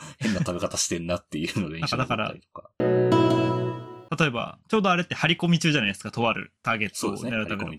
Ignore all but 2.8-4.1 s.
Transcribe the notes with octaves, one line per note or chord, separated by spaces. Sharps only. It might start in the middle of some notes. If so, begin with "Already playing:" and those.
Already playing: B2 F#3 A3 D#4
E4
E4